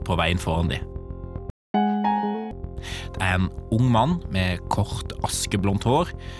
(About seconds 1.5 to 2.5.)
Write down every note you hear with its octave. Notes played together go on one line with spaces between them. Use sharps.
G#3 F#5 G#5
G#5 A#5
G#3
A3